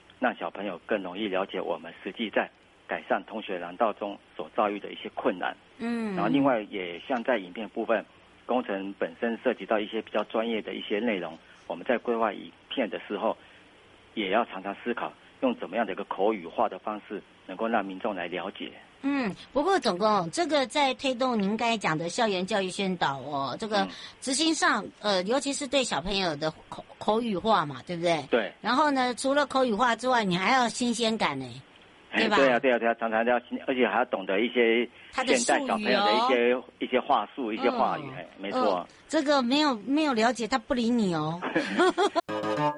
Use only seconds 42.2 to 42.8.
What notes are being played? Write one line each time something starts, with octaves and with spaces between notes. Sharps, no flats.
G#2
G#2
D3